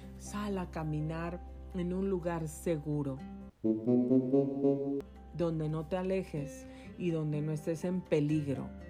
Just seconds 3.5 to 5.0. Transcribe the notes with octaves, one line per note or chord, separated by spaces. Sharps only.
A2
B2
C3
C#3
C#3